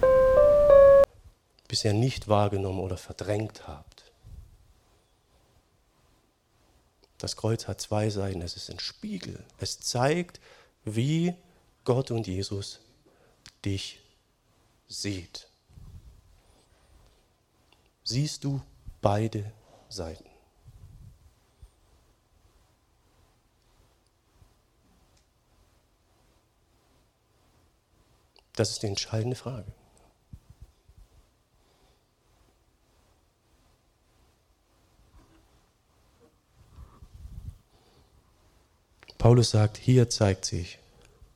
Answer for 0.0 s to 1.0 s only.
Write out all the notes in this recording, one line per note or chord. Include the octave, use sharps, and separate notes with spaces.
C5
D5
C#5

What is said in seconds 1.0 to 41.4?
bisher nicht wahrgenommen oder verdrängt habt. Das Kreuz hat zwei Seiten. Es ist ein Spiegel. Es zeigt, wie Gott und Jesus dich sieht. Siehst du beide Seiten? Das ist die entscheidende Frage. Paulus sagt, hier zeigt sich